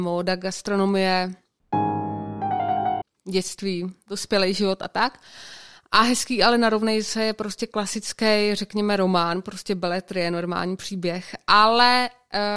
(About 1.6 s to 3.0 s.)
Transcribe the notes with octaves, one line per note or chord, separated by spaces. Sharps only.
A1 G#2 D#3 G#3 G#5
G5
F#5
F5
F#5
G5
F#5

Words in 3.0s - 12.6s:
dětství, dospělý život a tak. A hezký, ale narovnej se je prostě klasický, řekněme, román, prostě beletrie, normální příběh, ale uh,